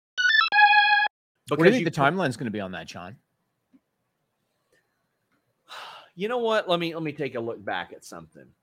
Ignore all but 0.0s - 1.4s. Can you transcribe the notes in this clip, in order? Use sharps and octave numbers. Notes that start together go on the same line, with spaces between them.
F#6
A6
E6
G#5